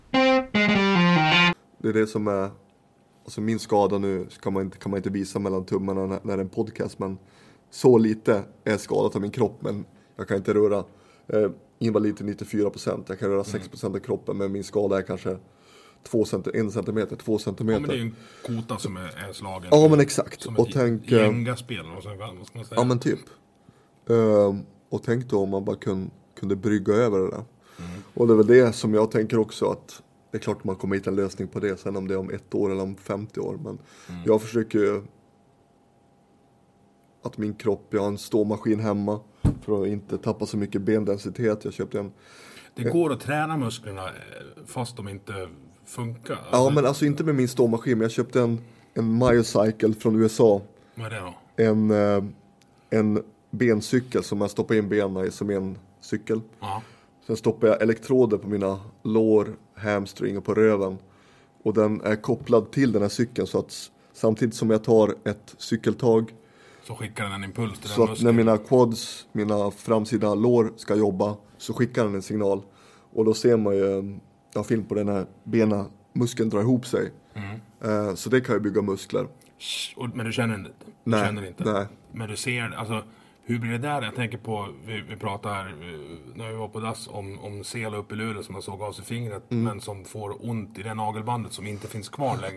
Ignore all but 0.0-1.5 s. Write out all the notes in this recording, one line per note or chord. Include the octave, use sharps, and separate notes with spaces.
C4
G#3
G#3
G3
F3
D#3
F3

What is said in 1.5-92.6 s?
det är det som är, alltså min skada nu kan man inte, kan man inte visa mellan tummarna när, när det är en podcast. Men så lite är skadat av min kropp men jag kan inte röra, eh, invalid till 94%. Jag kan röra 6% av kroppen men min skada är kanske 2 centi- 1 centimeter, 2 Ja, centimeter. men det är ju en kota som är, är slagen. Ja, men exakt. Som Och ett tänk, eh, Jenga-spel. eller vad ska man- säga? Ja men typ. Ehm, och tänk då om man bara kun, kunde brygga över det där. Och det är väl det som jag tänker också att det är klart man kommer hitta en lösning på det sen om det är om ett år eller om 50 år. Men jag försöker ju att min kropp, jag har en ståmaskin hemma för att inte tappa så mycket bendensitet. Jag köpte en, Det går att träna musklerna eh, fast de inte funkar. ja men alltså inte med min ståmaskin men jag köpte en, en Myocycle från USA. Vad är det då? En, eh, en bencykel som jag stoppar in benen i som en cykel. Ja. Sen stoppar jag elektroder på mina lår, hamstring och på röven. Och den är kopplad till den här cykeln så att samtidigt som jag tar ett cykeltag Så skickar den en impuls till så den att när mina quads, mina framsida lår ska jobba så skickar den en signal. Och då ser man ju, jag har film på den här bena, muskeln drar ihop sig. Mm. Eh, Så det kan ju bygga muskler. Men du känner inte? Du Nej, känner inte? nej. Men du ser, alltså hur blir det där? Jag tänker på, vi, vi pratade här eh, när vi var på dass om, om Sela uppe i Luleå som har sågat av sig fingret men som får ont i det nagelbandet som inte finns kvar längre.